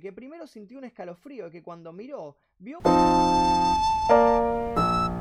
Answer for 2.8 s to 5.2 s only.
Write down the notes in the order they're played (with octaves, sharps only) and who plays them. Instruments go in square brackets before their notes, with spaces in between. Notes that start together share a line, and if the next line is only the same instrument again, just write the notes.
[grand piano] F3 C4 D#4 [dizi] A5
[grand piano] A#3 A#4 D5
[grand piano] A#1 [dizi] E6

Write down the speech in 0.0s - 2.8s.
que primero sintió un escalofrío y que cuando miró vio